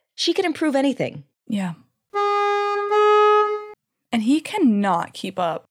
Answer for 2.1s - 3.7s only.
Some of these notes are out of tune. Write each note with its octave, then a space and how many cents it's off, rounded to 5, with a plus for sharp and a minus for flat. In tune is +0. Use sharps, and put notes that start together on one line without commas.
G#4 -30
G#4 +20